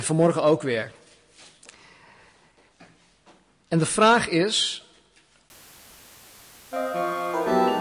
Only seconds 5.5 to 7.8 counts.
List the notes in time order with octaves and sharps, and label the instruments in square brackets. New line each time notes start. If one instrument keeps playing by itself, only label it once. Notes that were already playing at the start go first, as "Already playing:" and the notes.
[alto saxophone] C4 [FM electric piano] D#5 F5
[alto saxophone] F3 [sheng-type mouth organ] C#6
[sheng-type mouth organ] E4 [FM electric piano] A#4 B4 G5
[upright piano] F#3 B3 D#4 [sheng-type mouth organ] G4 E5 A5
[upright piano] G#3 F7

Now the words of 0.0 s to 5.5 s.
vanmorgen ook weer. En de vraag is,